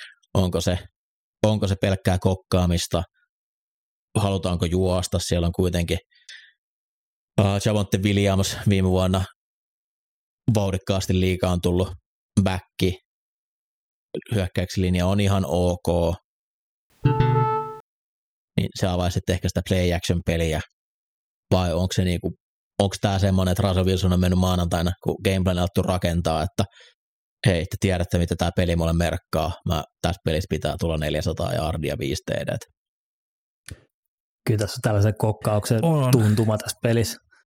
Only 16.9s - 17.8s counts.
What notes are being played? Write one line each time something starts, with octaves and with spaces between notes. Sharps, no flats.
B2 D3 A4
B2 D3
A4